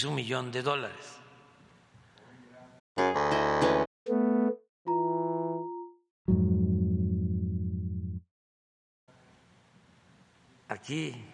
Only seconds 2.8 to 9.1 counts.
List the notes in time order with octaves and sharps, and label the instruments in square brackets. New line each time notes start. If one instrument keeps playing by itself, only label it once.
[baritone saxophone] F#2 [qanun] G#4
[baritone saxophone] D2
[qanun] E4 D#5
E3 G#3 C#4
[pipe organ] A3 B3
[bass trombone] E3 [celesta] F4 A#5
[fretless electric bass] F2 G#2 F#3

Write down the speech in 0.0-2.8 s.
un millón de dólares.